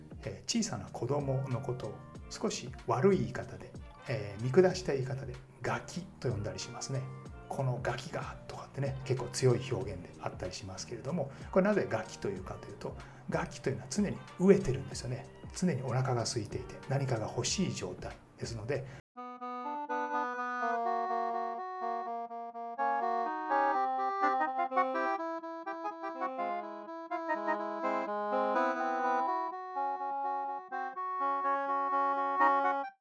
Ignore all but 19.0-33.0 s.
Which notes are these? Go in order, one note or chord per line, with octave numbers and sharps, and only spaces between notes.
B3
B3
D4
B3 D4 B4
B3
B3
A#3
F#4
A#3
F#4
F#4
A#3
A#3
A#3
A#3
A#3 C#4 C#5
F#4
D#4
C#4 G4 C#5
C4
G4
C4 D4 D5
D#4 D#5
C4
F4 F5
C4
F#4 F#5
E4 G4 G5
E4
E4
E4 G4 G5
G#4 G#5
E4
G4 G5
C4
F#4 F#5
G#3 F4 F5
E4
E4
E4 F4 F5
D#4 D#5
G#3
D#4 D#5
E4
G#3 C4 C5
G#3
C4
B3 E4 B4
C4
E4
F#4
F#4
C#4
C#4
F#4
F#4
C4 F#4 C5
F#4
C#4
C#4 C#5
F#4
C#4
F#4
C#4 D#4 D#5
F#4 F#5
G5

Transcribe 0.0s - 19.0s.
え、小さな子供のことを少し悪い言い方で、えー、見下した言い方でガキと呼んだりしますね。このガキがとかってね結構強い表現であったりしますけれどもこれなぜガキというかというとガキというのは常に飢えてるんですよね。常にお腹が空いていて何かが欲しい状態ですので